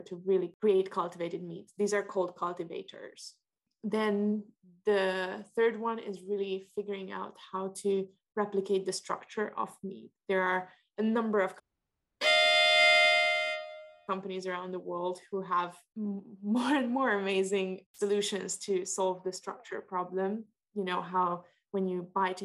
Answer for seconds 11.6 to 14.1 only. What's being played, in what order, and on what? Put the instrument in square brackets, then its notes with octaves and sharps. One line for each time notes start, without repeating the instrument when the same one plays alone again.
[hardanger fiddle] D#5 F5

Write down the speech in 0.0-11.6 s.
to really create cultivated meat. These are called cultivators. Then the third one is really figuring out how to replicate the structure of meat. There are a number of